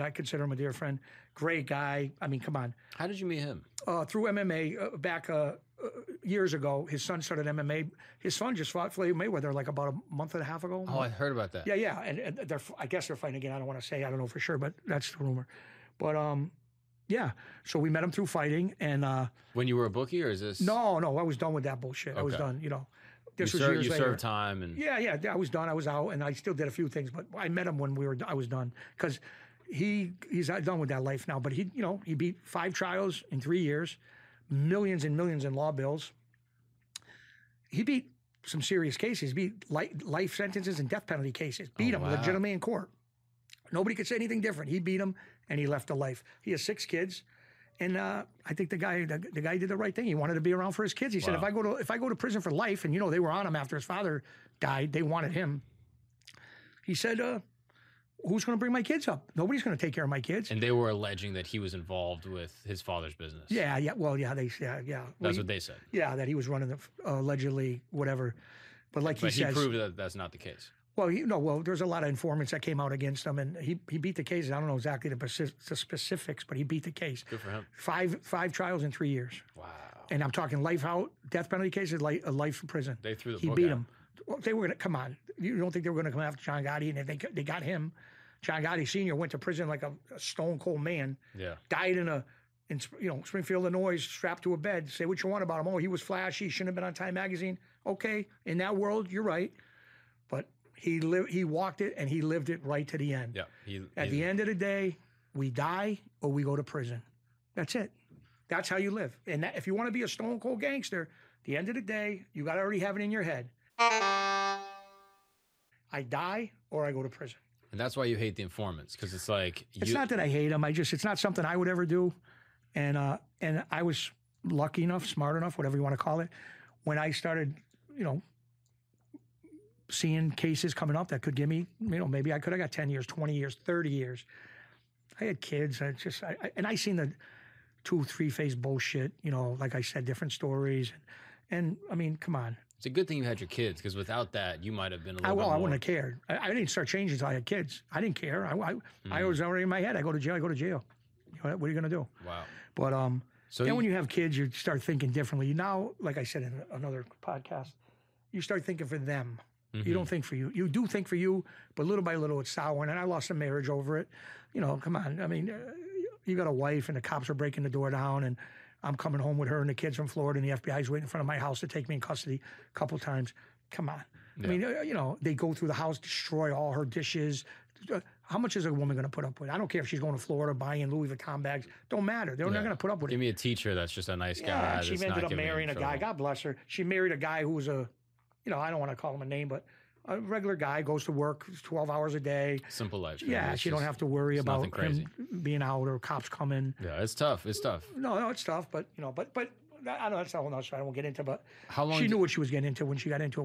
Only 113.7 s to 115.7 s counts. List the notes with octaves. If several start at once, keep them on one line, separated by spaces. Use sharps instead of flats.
A#3
A3
G3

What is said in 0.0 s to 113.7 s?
I consider him a dear friend. Great guy. I mean, come on. How did you meet him? Uh, through MMA uh, back uh, uh, years ago. His son started MMA. His son just fought Floyd Mayweather like about a month and a half ago. Oh, I heard about that. Yeah, yeah, and, and they're I guess they're fighting again. I don't want to say. I don't know for sure, but that's the rumor. But um, yeah. So we met him through fighting, and uh, when you were a bookie, or is this? No, no, I was done with that bullshit. Okay. I was done. You know. This you was served, years you later. served time and yeah, yeah. I was done. I was out, and I still did a few things, but I met him when we were. I was done because he he's done with that life now. But he, you know, he beat five trials in three years, millions and millions in law bills. He beat some serious cases. Beat life, life sentences and death penalty cases. Beat Oh, him wow. legitimately in court. Nobody could say anything different. He beat him, and he left a life. He has six kids. And uh, I think the guy, the, the, guy did the right thing. He wanted to be around for his kids. He said, "If I go to if I go to prison for life, and you know they were on him after his father died, they wanted him." He said, uh, "Who's going to bring my kids up? Nobody's going to take care of my kids." and they were alleging that he was involved with his father's business. yeah, yeah. Well, yeah, they, yeah, yeah. Well, that's he- what they said. Yeah, that he was running the uh, allegedly whatever. But like But he he says, proved that that's not the case. Well, you know, well, there's a lot of informants that came out against him, and he he beat the case. I don't know exactly the, the specifics, but he beat the case. Good for him. Five five trials in three years, Wow. and I'm talking life out, death penalty cases, life, a life in prison. They threw the he book beat at him. Well, they were gonna come on. You don't think they were gonna come after John Gotti, and if they they got him. John Gotti Senior went to prison like a, a stone cold man. Yeah. Died in a in you know Springfield, Illinois, strapped to a bed. Say what you want about him. Oh, he was flashy. Shouldn't have been on Time Magazine. Okay, in that world, you're right. But he lived. He walked it, and he lived it right to the end. Yeah. He, At the end of the day, we die or we go to prison. That's it. That's how you live. And that, if you want to be a stone cold gangster, the end of the day, you got to already have it in your head.